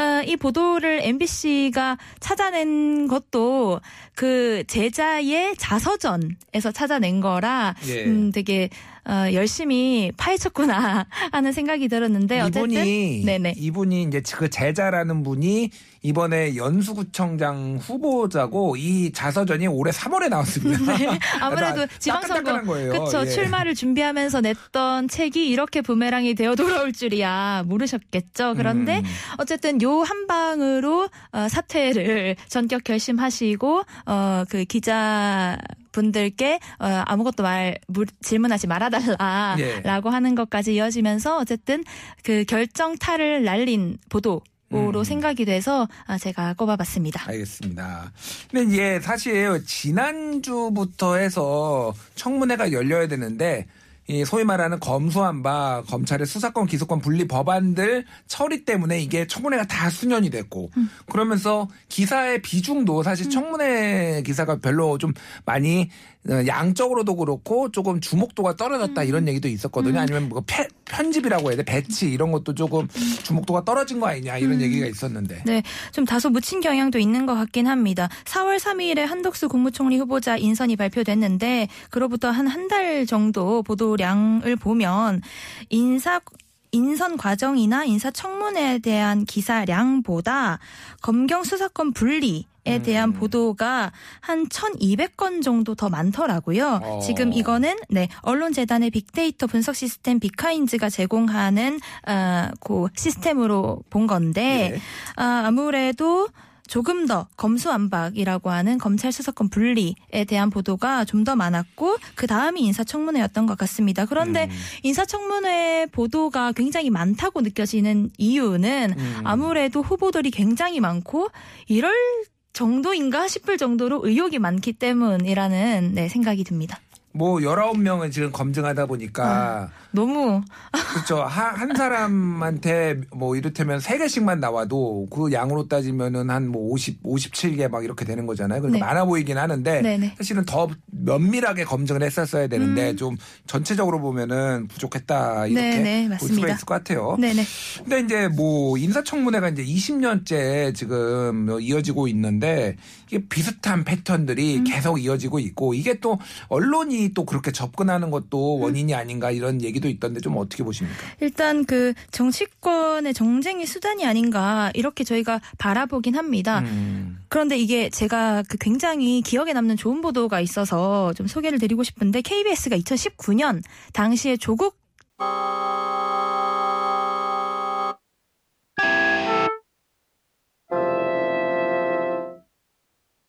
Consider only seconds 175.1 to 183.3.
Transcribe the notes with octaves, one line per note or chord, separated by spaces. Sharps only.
G3 C4 G#4 C#6
E4 G4 G#6
A4
F#1 C2 F3 E5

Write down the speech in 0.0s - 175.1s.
어, 이 보도를 MBC가 찾아낸 것도 그 제자의 자서전에서 찾아낸 거라 예. 음, 되게 어, 열심히 파헤쳤구나 하는 생각이 들었는데 어쨌든 이분이 네네. 이분이 이제 그 제자라는 분이 이번에 연수구청장 후보자고 이 자서전이 올해 3월에 나왔습니다. 네, 아무래도 나- 지방선거. 그렇죠 예. 출마를 준비하면서 냈던 책이 이렇게 부메랑이 되어 돌아올 줄이야 모르셨겠죠 그런데 음. 어쨌든 요 한 방으로 어, 사퇴를 전격 결심하시고 어 그 기자 분들께 어, 아무것도 말 물- 질문하지 말아달라라고 예. 하는 것까지 이어지면서 어쨌든 그 결정타를 날린 보도 로 음. 생각이 돼서 아, 제가 꼽아봤습니다. 알겠습니다. 근데 이게 사실 지난주부터 해서 청문회가 열려야 되는데 이 소위 말하는 검수한 바 검찰의 수사권 기소권 분리 법안들 처리 때문에 이게 청문회가 다 수년이 됐고 그러면서 기사의 비중도 사실 청문회 기사가 별로 좀 많이 어, 양적으로도 그렇고 조금 주목도가 떨어졌다 이런 얘기도 있었거든요. 아니면 뭐 패- 편집이라고 해야 돼? 배치 이런 것도 조금 주목도가 떨어진 거 아니냐 이런 얘기가 있었는데. 네, 좀 다소 묻힌 경향도 있는 것 같긴 합니다. 4월 3일에 한덕수 국무총리 후보자 인선이 발표됐는데 그로부터 한 한 달 정도 보도 량을 보면 인사 인선 과정이나 인사청문회에 대한 기사량보다 검경 수사권 분리 에 대한 보도가 한 1,200건 정도 더 많더라고요. 어. 지금 이거는 네 언론재단의 빅데이터 분석 시스템 비카인즈가 제공하는 어, 그 시스템으로 본 건데 예. 아, 아무래도 조금 더 검수안박이라고 하는 검찰 수사권 분리에 대한 보도가 좀 더 많았고 그 다음이 인사청문회였던 것 같습니다. 그런데 음. 인사청문회 보도가 굉장히 많다고 느껴지는 이유는 음. 아무래도 후보들이 굉장히 많고 이럴 정도인가 싶을 정도로 의혹이 많기 때문이라는 네, 생각이 듭니다. 뭐 19명을 지금 검증하다 아. 보니까 너무 그렇죠. 한, 한 사람한테 뭐 이를테면 세개씩만 나와도 그 양으로 따지면은 한 뭐 50, 57개 막 이렇게 되는 거잖아요. 그러니까 네. 많아 보이긴 하는데 네네. 사실은 더 면밀하게 검증을 했었어야 되는데 음. 좀 전체적으로 보면은 부족했다 이렇게 네네, 볼 수가. 있을 것 같아요. 네네. 근데 이제 뭐 인사청문회가 이제 20년째 지금 뭐 이어지고 있는데 이게 비슷한 패턴들이 음. 계속 이어지고 있고 이게 또 언론이 또 그렇게 접근하는 것도 원인이 아닌가 이런 얘기도 있던데 좀 어떻게 보십니까? 일단 그 정치권의 정쟁의 수단이 아닌가 이렇게 저희가 바라보긴 합니다. 음. 그런데 이게 제가 그 굉장히 기억에 남는 좋은 보도가 있어서 좀 소개를 드리고 싶은데 KBS가 2019년 당시에 조국